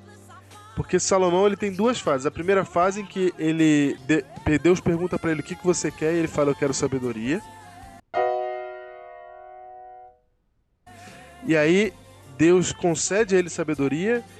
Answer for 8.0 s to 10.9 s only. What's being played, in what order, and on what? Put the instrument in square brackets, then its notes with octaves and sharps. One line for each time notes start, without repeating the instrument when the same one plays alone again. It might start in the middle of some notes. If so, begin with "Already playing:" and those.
[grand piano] F#4 B4 D#5 F5